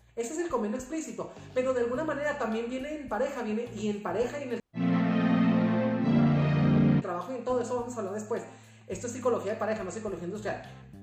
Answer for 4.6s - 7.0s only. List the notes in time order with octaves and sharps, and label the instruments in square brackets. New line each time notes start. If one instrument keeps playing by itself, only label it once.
[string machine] A#2 F3 A3 C4 E5
D#5
F2 D3 G3 A#3 E5
D#5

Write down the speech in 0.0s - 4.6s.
Ese es el convenio explícito. Pero de alguna manera también viene en pareja, viene y en pareja y en el